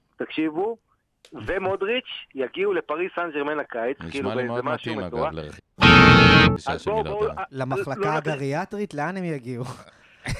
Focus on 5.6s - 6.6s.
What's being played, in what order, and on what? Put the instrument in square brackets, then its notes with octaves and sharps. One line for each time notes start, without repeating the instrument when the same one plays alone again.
[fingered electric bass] F1 E2 [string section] B1 [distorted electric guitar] D#3 [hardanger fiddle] C#4 A4